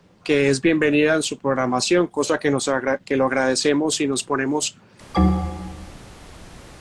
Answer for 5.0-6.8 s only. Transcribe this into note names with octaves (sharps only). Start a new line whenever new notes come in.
D#2 F#3 C5 G#5 D6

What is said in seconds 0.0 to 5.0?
que es bienvenida en su programación, cosa que, nos que lo agradecemos y nos ponemos